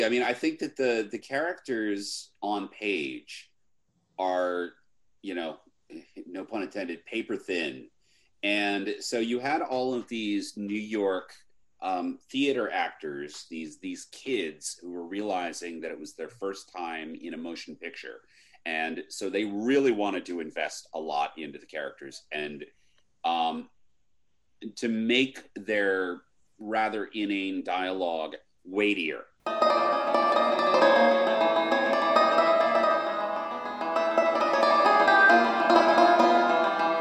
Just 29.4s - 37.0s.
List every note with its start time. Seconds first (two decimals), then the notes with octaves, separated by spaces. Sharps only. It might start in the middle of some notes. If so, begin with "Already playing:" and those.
29.46 A3 D#5
29.61 F3 D#5
29.70 D5
29.77 F3
29.92 C#4
30.07 A3
30.14 D5
30.22 F3
30.32 D5
30.36 A#3 D#5
30.52 F#3
30.59 D5
30.67 F#3
30.74 C5
30.81 D#4 C#5
30.96 A#3
31.11 F#3
31.27 A3
31.41 E3
31.56 E3
31.71 C4 C#5
31.86 A3
31.93 D5
32.02 E3
32.16 G3 D#5
32.32 E3
32.38 E5
32.47 E3
32.60 A#3 D5
32.75 G3 E5
32.83 D#5
32.91 E3
33.06 G#3
33.20 E3
33.36 D4
33.51 B3
33.65 G#3
33.81 E3
33.96 A3 E5
34.11 E3
34.18 E5
34.26 E3
34.35 D5
34.40 D4 D#5
34.53 A3 C#5
34.63 D5
34.70 E3
34.85 G3 G#4
35.00 E3
35.08 G4
35.15 C#4
35.29 A#3 F4
35.44 G3
35.60 E3
35.70 F4
35.75 G#3 E4
35.88 E3 E4
35.98 F4
36.05 D#4
36.19 B3 F4
36.35 G#3
36.49 E3
36.64 G3
36.79 E3